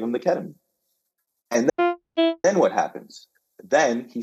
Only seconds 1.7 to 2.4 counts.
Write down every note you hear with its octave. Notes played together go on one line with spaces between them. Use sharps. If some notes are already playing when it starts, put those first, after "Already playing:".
F4
E4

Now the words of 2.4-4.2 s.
then what happens? Then he